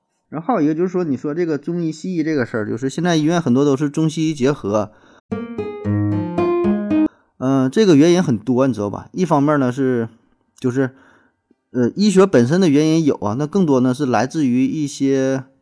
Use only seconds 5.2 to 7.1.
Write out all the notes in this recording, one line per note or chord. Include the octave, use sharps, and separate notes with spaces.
A#3
G#4
G#2
F3
F4
G#3
D#4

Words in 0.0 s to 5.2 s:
然后还有一个就是说，你说这个中医西医这个事儿，就是现在医院很多都是中西医结合，